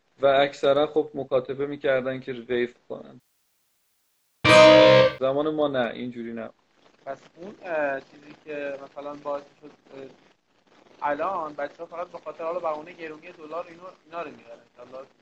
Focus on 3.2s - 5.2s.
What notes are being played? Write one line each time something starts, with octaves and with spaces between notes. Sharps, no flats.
D#4 B4 C5 D5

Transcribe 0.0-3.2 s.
و اکثرا خب مکاتبه می‌کردن که ویف کنن.